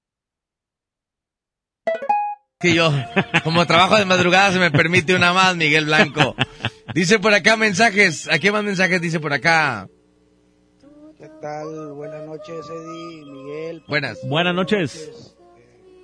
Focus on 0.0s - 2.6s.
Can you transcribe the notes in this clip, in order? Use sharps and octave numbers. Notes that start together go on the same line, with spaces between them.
E5
B4
C#5
G#5